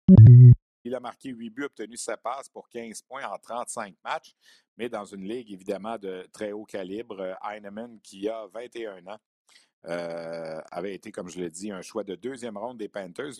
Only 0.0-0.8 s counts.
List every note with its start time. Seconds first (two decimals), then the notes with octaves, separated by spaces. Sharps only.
0.08 F#3
0.18 A2
0.27 B2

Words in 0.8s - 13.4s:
Il a marqué 8 buts, obtenu sa passe pour 15 points en 35 matchs, mais dans une ligue évidemment de très haut calibre. Heinemann, qui a 21 ans, euh, avait été, comme je l'ai dit, un choix de deuxième ronde des Panthers.